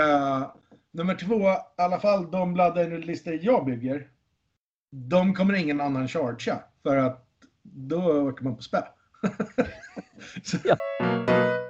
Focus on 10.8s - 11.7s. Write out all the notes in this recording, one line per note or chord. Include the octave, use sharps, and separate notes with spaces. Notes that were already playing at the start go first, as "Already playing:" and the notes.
Already playing: C#5 E5
B2 F#3 A#3
B2 F#3 A#3 B4 D#5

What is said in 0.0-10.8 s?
Uh, nummer två, i alla fall de Blood Angel-listor jag bygger. De kommer ingen annan chargea. För att då åker man på spö.